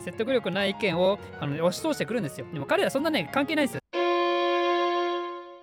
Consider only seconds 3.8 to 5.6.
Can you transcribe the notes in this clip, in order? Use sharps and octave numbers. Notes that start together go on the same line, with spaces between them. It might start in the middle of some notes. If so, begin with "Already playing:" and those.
F4 C#5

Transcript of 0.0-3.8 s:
説得力ない意見をあの押し通してくるんですよ。でも彼らそんなね関係ないんですよ。